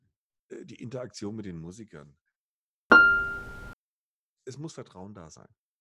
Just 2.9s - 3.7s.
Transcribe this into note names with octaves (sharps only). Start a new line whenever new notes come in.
F6